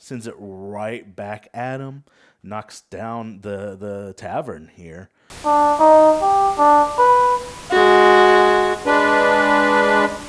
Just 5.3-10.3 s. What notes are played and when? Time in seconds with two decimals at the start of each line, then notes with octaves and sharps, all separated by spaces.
5.45 D4
5.80 D#4
6.22 G4
6.58 D4
6.98 B4
7.71 G#3 F#4
8.86 G#3 D4 B4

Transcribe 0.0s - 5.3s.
Sends it right back at him. Knocks down the the tavern here,